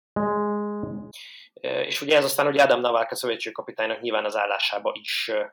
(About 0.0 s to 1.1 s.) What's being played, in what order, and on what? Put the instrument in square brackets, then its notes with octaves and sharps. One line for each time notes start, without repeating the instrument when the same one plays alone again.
[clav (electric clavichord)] G#3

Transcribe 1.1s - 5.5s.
És ugye ez aztán ugye Adam Navalka szövetségkapitánynak nyilván az állásába is